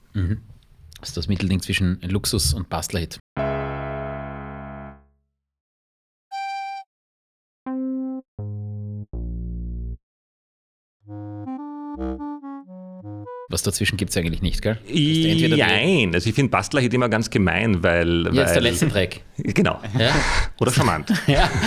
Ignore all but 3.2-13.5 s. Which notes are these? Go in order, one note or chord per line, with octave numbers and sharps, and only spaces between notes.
C#2 G#3 E5
G5
C4
G#2
A#1
G#2
C4
D4
C2
D4
C#4
F#3
G#2
B4